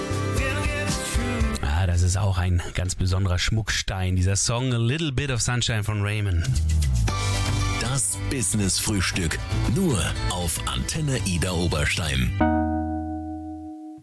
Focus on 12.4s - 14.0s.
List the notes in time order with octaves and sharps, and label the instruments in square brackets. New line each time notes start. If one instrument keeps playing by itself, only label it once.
[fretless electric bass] E2 A#3 [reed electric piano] D#4 F#5